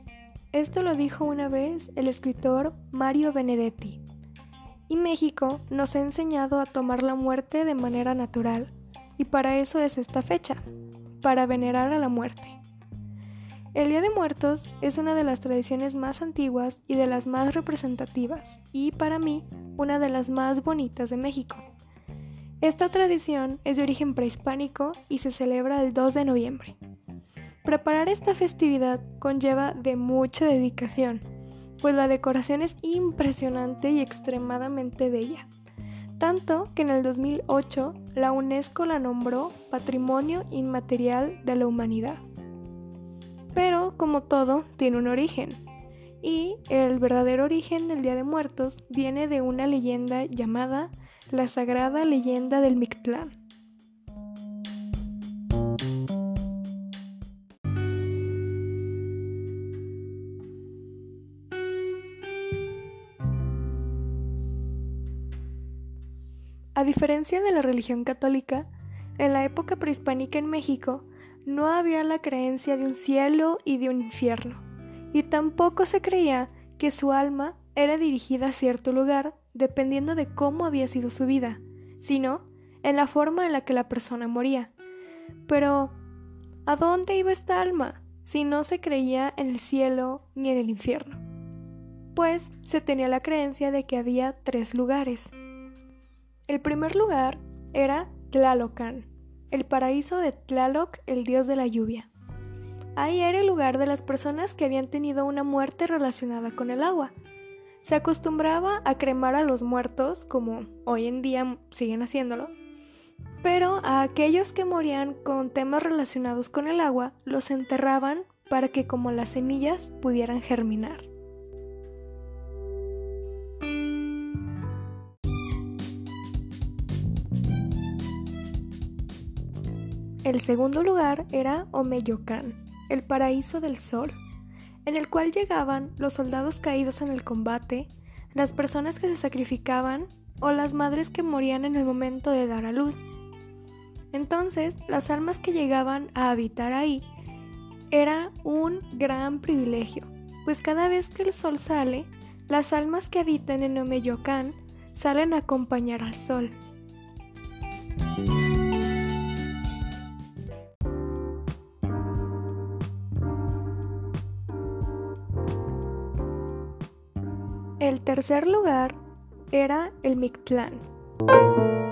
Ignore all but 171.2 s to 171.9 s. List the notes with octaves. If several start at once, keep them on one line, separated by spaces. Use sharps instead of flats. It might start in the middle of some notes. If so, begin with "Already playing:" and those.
Already playing: A2
C5
A#2 A#4
A3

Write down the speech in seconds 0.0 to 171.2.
Esto lo dijo una vez el escritor Mario Benedetti. Y México nos ha enseñado a tomar la muerte de manera natural, y para eso es esta fecha, para venerar a la muerte. El Día de Muertos es una de las tradiciones más antiguas y de las más representativas, y para mí, una de las más bonitas de México. Esta tradición es de origen prehispánico y se celebra el 2 de noviembre. Preparar esta festividad conlleva de mucha dedicación, pues la decoración es impresionante y extremadamente bella. Tanto que en el 2008 la UNESCO la nombró Patrimonio Inmaterial de la Humanidad. Como todo, tiene un origen. Y el verdadero origen del Día de Muertos viene de una leyenda llamada la sagrada leyenda del Mictlán. A diferencia de la religión católica, en la época prehispánica en México no había la creencia de un cielo y de un infierno, y tampoco se creía que su alma era dirigida a cierto lugar dependiendo de cómo había sido su vida, sino en la forma en la que la persona moría. Pero, ¿a dónde iba esta alma si no se creía en el cielo ni en el infierno? Pues se tenía la creencia de que había tres lugares. El primer lugar era Tlalocan, el paraíso de Tlaloc, el dios de la lluvia. Ahí era el lugar de las personas que habían tenido una muerte relacionada con el agua, se acostumbraba a cremar a los muertos, como hoy en día siguen haciéndolo, pero a aquellos que morían con temas relacionados con el agua los enterraban para que como las semillas pudieran germinar. El segundo lugar era Omeyocan, el paraíso del sol en el cual llegaban los soldados caídos en el combate, las personas que se sacrificaban o las madres que morían en el momento de dar a luz. Entonces, las almas que llegaban a habitar ahí era un gran privilegio, pues cada vez que el sol sale, las almas que habitan en Omeyocan salen a acompañar al sol. Tercer lugar era el Mictlán.